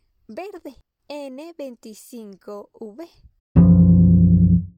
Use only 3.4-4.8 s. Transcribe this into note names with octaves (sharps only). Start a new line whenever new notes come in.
B1 F#2 E3 F3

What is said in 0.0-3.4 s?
verde N25V.